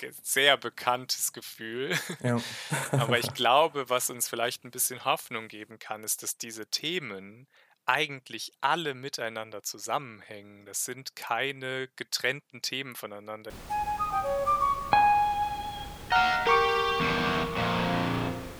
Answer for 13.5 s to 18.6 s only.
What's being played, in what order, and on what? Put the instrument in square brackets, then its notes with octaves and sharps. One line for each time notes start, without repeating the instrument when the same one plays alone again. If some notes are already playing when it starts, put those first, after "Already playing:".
[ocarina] G#5
G#5
D#6
G5
C#5
D6
C#6
[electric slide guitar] G#5
[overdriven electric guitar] D#5 F5 [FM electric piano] F#5 A#5 F6
[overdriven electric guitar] G4 [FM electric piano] A#4 C#6 D6
[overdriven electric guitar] E2 G3
F2 A#2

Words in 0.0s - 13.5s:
sehr bekanntes Gefühl. Ja. Aber ich glaube, was uns vielleicht ein bisschen Hoffnung geben kann, ist, dass diese Themen eigentlich alle miteinander zusammenhängen. Das sind keine getrennten Themen voneinander.